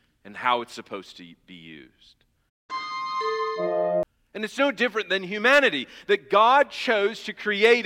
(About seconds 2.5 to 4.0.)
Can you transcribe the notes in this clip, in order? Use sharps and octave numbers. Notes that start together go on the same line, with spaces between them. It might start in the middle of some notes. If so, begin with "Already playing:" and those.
C6 D#6
A4
F3 D#5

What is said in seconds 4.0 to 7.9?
And it's no different than humanity, that God chose to create